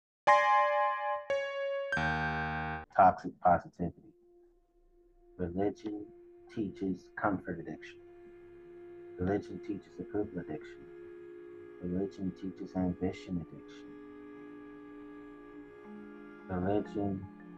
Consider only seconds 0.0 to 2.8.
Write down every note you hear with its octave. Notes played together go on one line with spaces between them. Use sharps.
D5 G#5 C6 A#6
C#5
D#2 G6